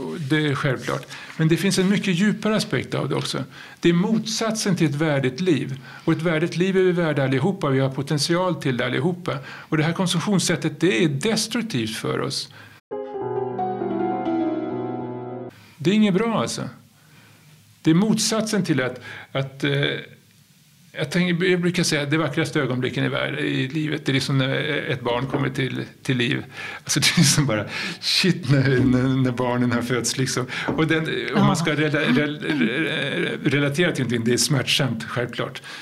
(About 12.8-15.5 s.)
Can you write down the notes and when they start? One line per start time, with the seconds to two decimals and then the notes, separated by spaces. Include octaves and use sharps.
12.91 C4 G#4
13.14 G4
13.21 B2
13.36 G4
13.51 G3
13.58 F#4
13.80 G3 F4
13.90 E4
13.99 F4
14.11 C4
14.25 E4
14.40 D#4
14.70 B2
15.00 B2
15.29 C4